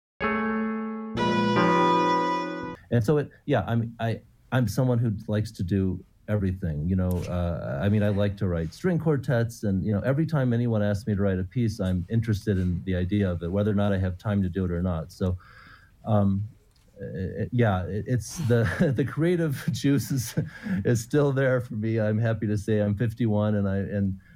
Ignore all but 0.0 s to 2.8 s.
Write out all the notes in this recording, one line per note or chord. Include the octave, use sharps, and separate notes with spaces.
A3 G#4 C#5
A#2 F3 G#3 B4
F3 C4 D#4 G4 C#5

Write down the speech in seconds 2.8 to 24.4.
And so it, yeah, I'm I I'm someone who likes to do everything. You know, uh, I mean, I like to write string quartets, and you know, every time anyone asks me to write a piece, I'm interested in the idea of it, whether or not I have time to do it or not. So, um, it, yeah, it, it's the the creative juice is, is still there for me. I'm happy to say I'm 51, and I and